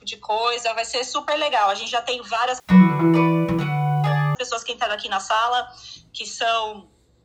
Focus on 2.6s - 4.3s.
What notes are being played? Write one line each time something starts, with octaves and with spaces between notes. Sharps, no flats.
F#3 D4 F#4 B4
E3
D3
E3
F#4 B4 D5
E3
D3 F#4 B4 F#5
G#4 D5 A5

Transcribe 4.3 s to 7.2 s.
pessoas que entraram aqui na sala, que são